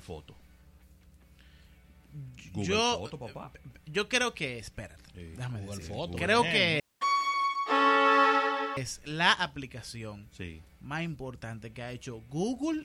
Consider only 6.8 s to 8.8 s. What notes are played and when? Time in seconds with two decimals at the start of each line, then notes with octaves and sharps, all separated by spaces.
7.02 C#6
7.67 C#4 A4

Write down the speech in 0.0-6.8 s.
Photo. Google yo, papá. yo creo que, espérate, Sí, déjame Google decir. Creo que